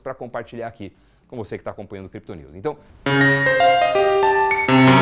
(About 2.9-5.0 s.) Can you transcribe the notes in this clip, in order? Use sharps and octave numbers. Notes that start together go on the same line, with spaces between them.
C#3
A#6
C5
F5
D#5
G4
A5
C#7
C3
F#2